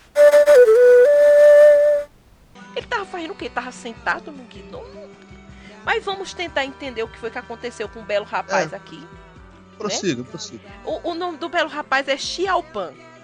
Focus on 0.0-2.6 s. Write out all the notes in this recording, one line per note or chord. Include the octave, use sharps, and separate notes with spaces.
D5
D5
D5
B4
A4
B4
D5